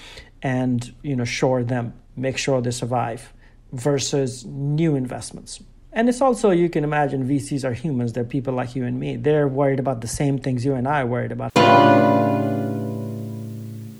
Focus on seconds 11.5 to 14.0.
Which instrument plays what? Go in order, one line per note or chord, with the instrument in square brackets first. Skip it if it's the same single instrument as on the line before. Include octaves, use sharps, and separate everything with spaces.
[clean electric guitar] A2 [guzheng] C#3 G3 D4 [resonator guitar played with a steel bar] F4 B4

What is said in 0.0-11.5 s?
and you know shore them, make sure they survive, versus new investments. And it's also, you can imagine, VCs are humans. They're people like you and me. They're worried about the same things you and I are worried about.